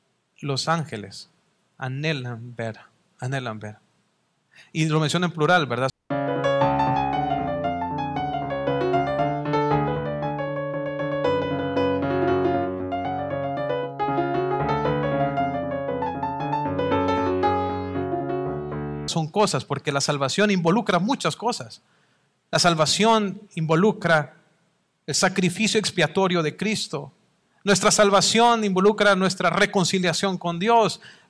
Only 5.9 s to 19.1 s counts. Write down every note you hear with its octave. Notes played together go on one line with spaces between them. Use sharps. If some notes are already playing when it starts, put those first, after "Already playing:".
C#3 D5
B4
C#3
C#5
C#2 A5
A5
C#2
G#5
D3 F#5
F5
F2
D5
F2 F5
A5
D3
G#5
C#2 F#5
F5
C#2
C#5
C#3 B4
F#4
C#2 F5
D5
D3 F5
D3
A4
D2 G#4
B4
D2
D5
D3 G#5
C#5
D3
C#5
D3 C#5
C#5
D3 C#5
C#5
F#2 B4
B4
C#3
B4
F#2 B4
C#3
F#4
F4
F#2 F#4
F4
F#2
F#4
F#2
F5
C#3 F#5
D5
C#3 C#5
F5
C#3 D5
B4
C#3
G#4
C#3
F4
C#3 F#4
G#4
D2
A4
D2 B4
C#5
C#3
F5
F2 F5
D5
C#3
C#5
F2 B4
A5
G#5
C#3
A5
D3 G#5
A5
F#2
B4
F#2 A4
A4
F#2
F#4
F#2 G#4
F#2
C#3 F#4
F4
C#3
F#4
D2
D2